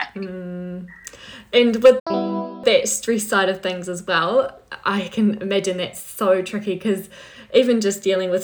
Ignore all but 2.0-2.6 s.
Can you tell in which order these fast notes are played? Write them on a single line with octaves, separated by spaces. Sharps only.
E4 G3 B3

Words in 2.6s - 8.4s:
that stress side of things as well, I can imagine that's so tricky because even just dealing with